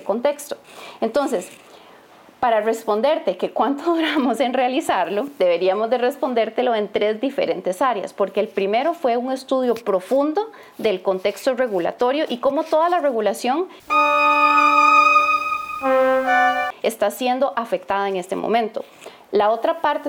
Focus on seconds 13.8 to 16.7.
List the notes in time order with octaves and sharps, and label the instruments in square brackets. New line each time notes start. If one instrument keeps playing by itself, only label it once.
[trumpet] D4 [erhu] D#6
[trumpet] C4
[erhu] D5 [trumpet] F#5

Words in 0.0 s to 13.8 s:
contexto. Entonces, Para responderte que cuánto duramos en realizarlo, deberíamos de respondértelo en tres diferentes áreas, porque el primero fue un estudio profundo del contexto regulatorio y cómo toda la regulación